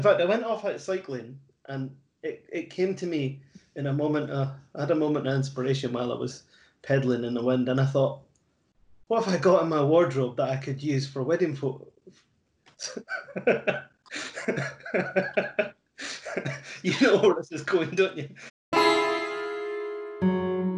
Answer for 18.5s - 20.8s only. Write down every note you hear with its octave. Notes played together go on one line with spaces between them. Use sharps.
E4 F4 G#4
F#3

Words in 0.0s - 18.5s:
In fact, I went off out cycling, and it, it came to me in a moment. Of, I had a moment of inspiration while I was pedaling in the wind, and I thought, what have I got in my wardrobe that I could use for wedding photo, you know where this is going, don't you?